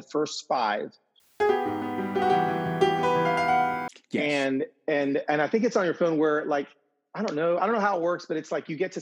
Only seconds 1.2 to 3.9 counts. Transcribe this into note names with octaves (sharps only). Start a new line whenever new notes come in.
G#4
B3 G4
G#2
B3
G3
B3 G4
F#4
E3 G4
E3
E3
E3 G4
B3 B4
E3
F5
B3
F5
B3 F#5